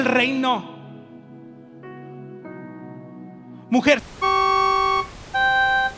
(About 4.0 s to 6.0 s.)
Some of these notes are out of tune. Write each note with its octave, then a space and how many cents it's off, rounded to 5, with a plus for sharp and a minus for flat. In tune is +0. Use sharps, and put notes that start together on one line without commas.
G4 -25 C#6 +0
C5 +0 G5 -5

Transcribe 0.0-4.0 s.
reino. Mujer,